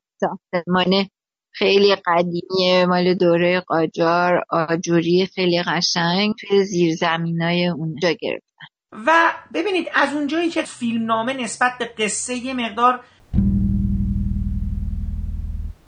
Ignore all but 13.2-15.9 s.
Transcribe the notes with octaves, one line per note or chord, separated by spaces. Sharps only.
D#1 A#1 G#2 G3